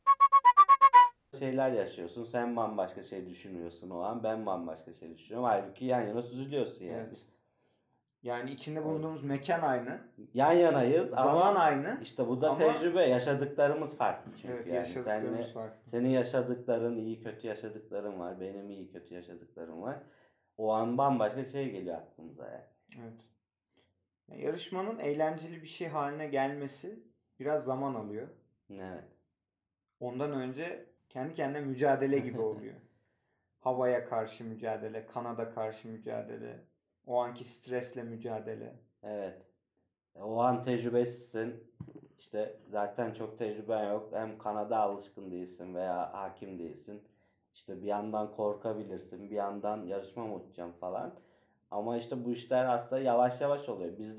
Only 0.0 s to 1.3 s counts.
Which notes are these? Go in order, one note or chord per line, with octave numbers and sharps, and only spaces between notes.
C#6
C#6
C#6
B5
D6
C#6
C#6
B5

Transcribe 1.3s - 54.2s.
şeyler yaşıyorsun. Sen bambaşka şey düşünüyorsun o an. Ben bambaşka şey düşünüyorum. Halbuki yan yana süzülüyorsun yani. Evet. Yani içinde bulunduğumuz mekan aynı. Yan yanayız Zaman ama aynı. işte bu da Ama- tecrübe. Yaşadıklarımız farklı çünkü Evet, yani. Seninle, farklı. senin yaşadıkların, iyi kötü yaşadıkların var. Benim iyi kötü yaşadıklarım var. O an bambaşka şey geliyor aklımıza yani. Evet. Yani yarışmanın eğlenceli bir şey haline gelmesi biraz zaman alıyor. Evet. Ondan önce kendi kendine mücadele gibi oluyor. Havaya karşı mücadele, kanada karşı mücadele, o anki stresle mücadele. Evet. O an tecrübesizsin. İşte zaten çok tecrüben yok. Hem Kanada alışkın değilsin veya hakim değilsin. İşte bir yandan korkabilirsin, bir yandan yarışma mı uçacağım falan. Ama işte bu işler aslında yavaş yavaş oluyor. Biz